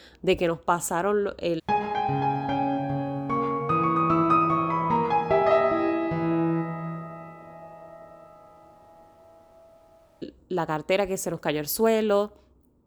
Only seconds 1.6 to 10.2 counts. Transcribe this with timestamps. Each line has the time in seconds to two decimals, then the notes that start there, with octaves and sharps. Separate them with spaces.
1.69 G#3 G#5
1.95 G5
2.09 C#3
2.22 G#5
2.49 C#4 G5
2.90 C#3
3.30 A#3 C#6
3.69 E3 D#6
3.83 C#6
3.96 D#6
4.10 E4 E6
4.30 D#6
4.50 E3 C#6
4.70 B5
4.90 A#3 A#5
5.10 G#5
5.31 G4 E5
5.46 D#5
5.51 E5
5.71 E4
6.11 E3